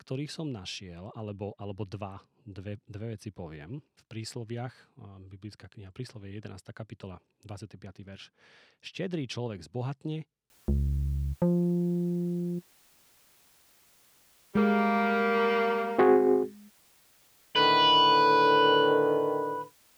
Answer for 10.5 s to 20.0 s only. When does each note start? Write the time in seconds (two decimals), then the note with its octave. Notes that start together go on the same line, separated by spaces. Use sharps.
10.68 C#2
11.42 F3
14.55 G3 G#3 A#3
15.98 C4 F#4 G#4
17.56 A2 D3 D#3 B4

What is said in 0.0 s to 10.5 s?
ktorých som našiel, alebo, alebo dva, dve, dve veci poviem. V prísloviach, biblická kniha príslovie 11. kapitola, 25. verš. Štedrý človek zbohatne,